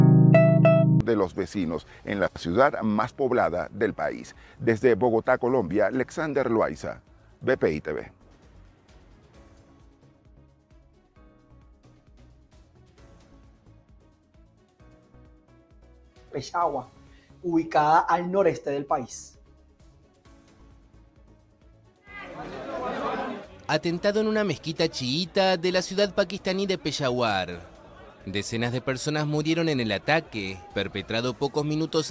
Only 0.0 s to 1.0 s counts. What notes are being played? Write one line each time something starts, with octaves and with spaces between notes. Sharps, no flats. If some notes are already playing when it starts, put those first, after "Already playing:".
Already playing: C3 D#3 F#3
E5
E5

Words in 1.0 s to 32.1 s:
de los vecinos en la ciudad más poblada del país. Desde Bogotá, Colombia, Alexander Loaiza, BPI TV. Peshawar ubicada al noreste del país. Atentado en una mezquita chiita de la ciudad pakistaní de Peshawar. Decenas de personas murieron en el ataque, perpetrado pocos minutos